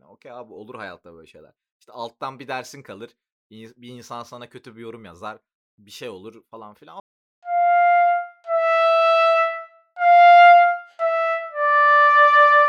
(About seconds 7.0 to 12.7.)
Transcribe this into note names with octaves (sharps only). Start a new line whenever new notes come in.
F5
E5
F5
E5
D5